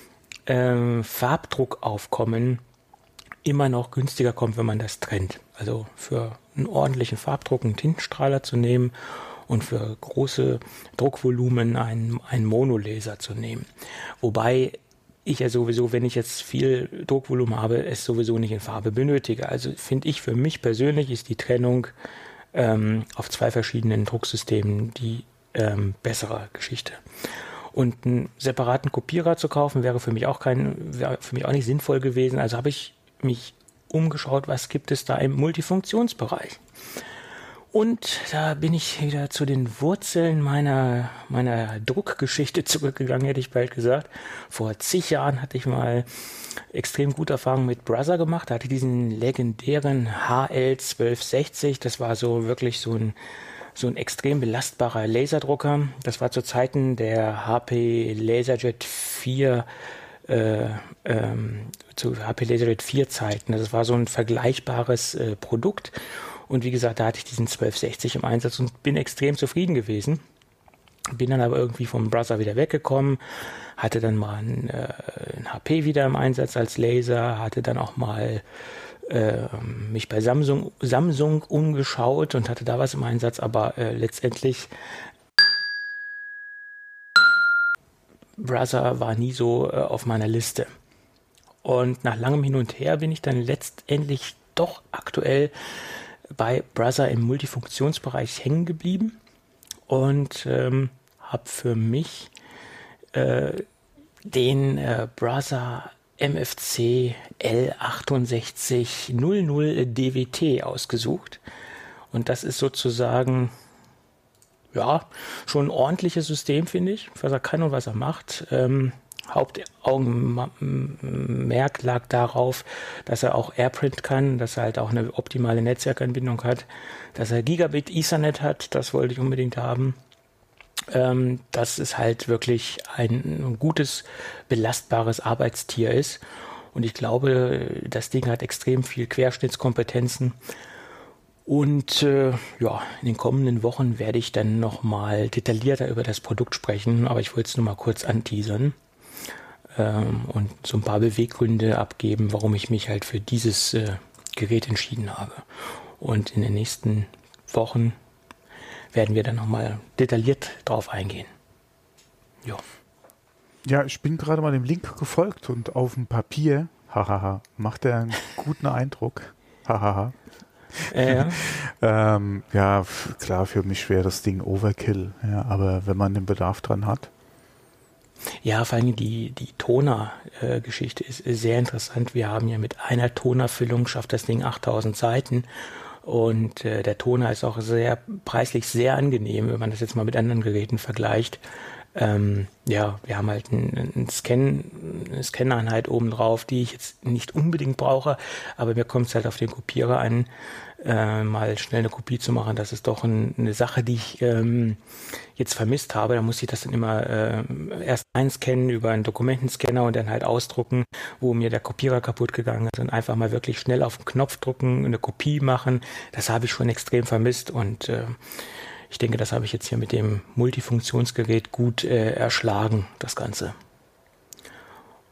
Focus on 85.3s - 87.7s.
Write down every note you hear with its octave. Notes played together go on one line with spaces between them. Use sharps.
G#6
F6